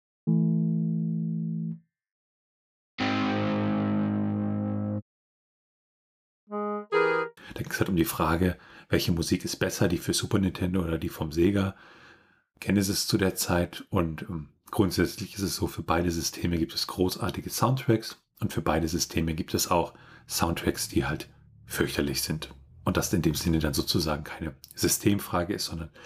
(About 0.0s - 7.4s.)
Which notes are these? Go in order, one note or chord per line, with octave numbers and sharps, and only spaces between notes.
E3 A3
G#2 C4
G#3
E3 G4 G#4 A#4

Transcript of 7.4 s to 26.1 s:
Da ging es halt um die Frage, welche Musik ist besser, die für Super Nintendo oder die vom Sega Genesis zu der Zeit. Und ähm, grundsätzlich ist es so, für beide Systeme gibt es großartige Soundtracks und für beide Systeme gibt es auch Soundtracks, die halt fürchterlich sind. Und das in dem Sinne dann sozusagen keine Systemfrage ist, sondern